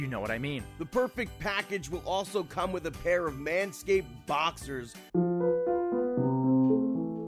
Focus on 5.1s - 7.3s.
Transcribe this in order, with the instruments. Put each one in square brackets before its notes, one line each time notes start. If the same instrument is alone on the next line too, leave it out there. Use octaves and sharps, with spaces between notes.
[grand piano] F3
B4
F4
B3
C3
C4
A3
E3